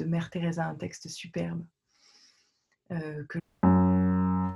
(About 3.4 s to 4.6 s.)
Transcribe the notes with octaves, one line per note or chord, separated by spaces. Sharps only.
F#2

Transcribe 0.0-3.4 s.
de Mère Teresa, un texte superbe. que